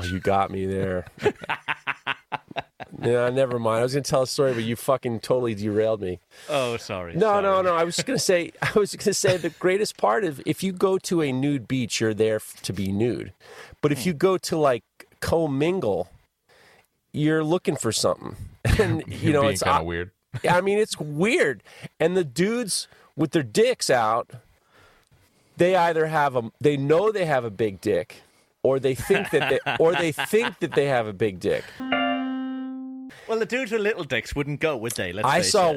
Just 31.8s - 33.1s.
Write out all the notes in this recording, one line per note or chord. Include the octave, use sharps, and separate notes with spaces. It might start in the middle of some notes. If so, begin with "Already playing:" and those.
Already playing: C4
D5 F5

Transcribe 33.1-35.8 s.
Well, the dudes with little dicks wouldn't go, would they? Let's I saw it.